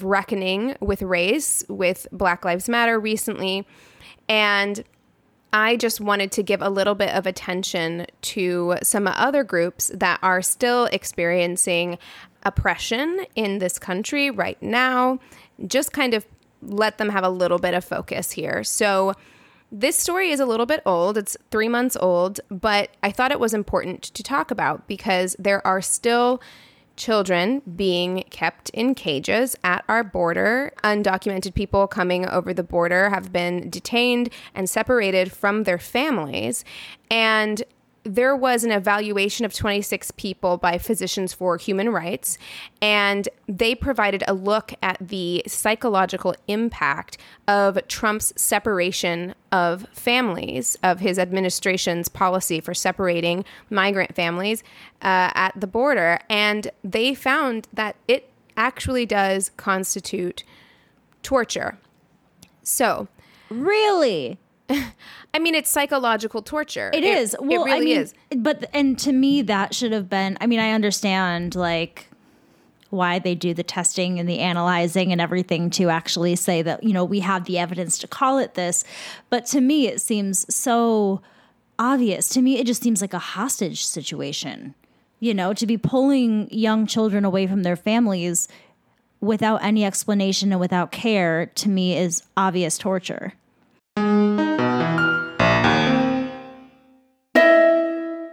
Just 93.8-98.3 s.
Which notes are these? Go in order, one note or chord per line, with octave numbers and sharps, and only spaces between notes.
G#3
D#4
B2
E3
F6
A#1
D#2
C4
E4 D#5 E5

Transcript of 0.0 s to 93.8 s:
reckoning with race with Black Lives Matter recently, and I just wanted to give a little bit of attention to some other groups that are still experiencing oppression in this country right now. Just kind of let them have a little bit of focus here. So, this story is a little bit old. It's three months old, but I thought it was important to talk about because there are still children being kept in cages at our border. Undocumented people coming over the border have been detained and separated from their families. And there was an evaluation of 26 people by Physicians for Human Rights, and they provided a look at the psychological impact of Trump's separation of families, of his administration's policy for separating migrant families uh, at the border. And they found that it actually does constitute torture. So, really? I mean, it's psychological torture. It is. Well, it really I mean, is. But and to me, that should have been. I mean, I understand like why they do the testing and the analyzing and everything to actually say that you know we have the evidence to call it this. But to me, it seems so obvious. To me, it just seems like a hostage situation. You know, to be pulling young children away from their families without any explanation and without care to me is obvious torture.